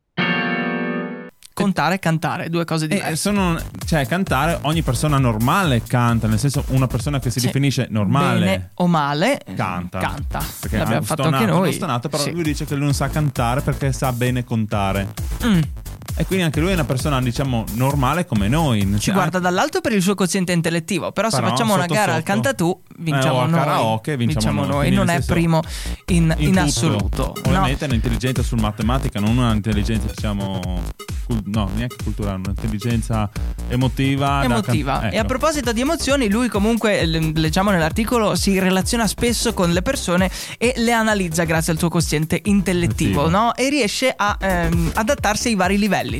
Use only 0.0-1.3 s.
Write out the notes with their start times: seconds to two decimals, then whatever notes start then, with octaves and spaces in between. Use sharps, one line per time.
0.18 F3 G3 A#3 B3 A4 C#5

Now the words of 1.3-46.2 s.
Contare e cantare, due cose E diverse. sono, cioè, cantare, ogni persona normale canta, nel senso, una persona che si Sì. definisce normale Bene o male canta. Canta. Perché L'abbiamo fatto stonato, anche noi. stonato, però Sì. lui dice che lui non sa cantare perché sa bene contare. Mm, E quindi anche lui è una persona, diciamo, normale come noi. Ci guarda dall'alto per il suo quoziente intellettivo, però, se Però facciamo una sotto gara al sotto. cantatù, vinciamo Eh, noi. karaoke, vinciamo noi. noi. Quindi Non è primo in, in tutto. assoluto. No. Ovviamente è un'intelligenza sul matematica, non un'intelligenza, diciamo, cul- no, neanche culturale, un'intelligenza emotiva. Emotiva. can- E a ecco. proposito di emozioni, lui comunque, leggiamo nell'articolo, si relaziona spesso con le persone e le analizza grazie al suo quoziente intellettivo, Intellettivo. no? E riesce a ehm, adattarsi ai vari livelli.